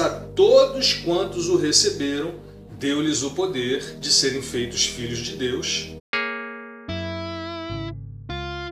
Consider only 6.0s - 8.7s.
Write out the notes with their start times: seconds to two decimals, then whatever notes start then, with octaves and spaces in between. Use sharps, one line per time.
6.13 A#3 G#4 C#5
6.89 F#2 E4
7.70 G#1 C#3
8.30 C#2 F4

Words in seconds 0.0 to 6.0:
a todos quantos o receberam, deu-lhes o poder de serem feitos filhos de Deus,